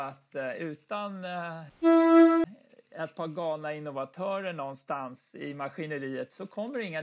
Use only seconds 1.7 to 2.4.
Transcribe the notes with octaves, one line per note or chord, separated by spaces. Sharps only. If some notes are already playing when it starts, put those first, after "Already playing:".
E4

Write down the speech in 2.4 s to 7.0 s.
ett par galna innovatörer någonstans i maskineriet så kommer inga